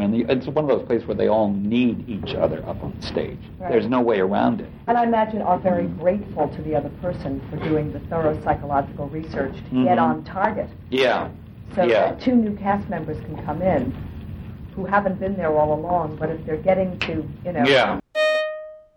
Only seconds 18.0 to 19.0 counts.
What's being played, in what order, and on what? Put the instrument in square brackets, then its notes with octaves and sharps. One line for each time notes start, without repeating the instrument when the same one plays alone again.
[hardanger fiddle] D#5